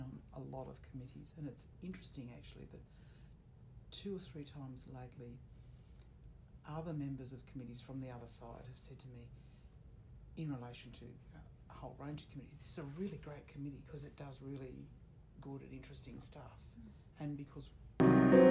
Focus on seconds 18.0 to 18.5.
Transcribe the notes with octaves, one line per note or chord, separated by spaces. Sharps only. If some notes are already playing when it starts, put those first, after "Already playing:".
Already playing: C2 C3 D#3 F#3
F#3 C4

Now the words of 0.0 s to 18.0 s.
on a lot of committees, and it's interesting actually that two or three times lately, other members of committees from the other side have said to me, in relation to a whole range of committees, this is a really great committee because it does really good and interesting stuff, mm. and because,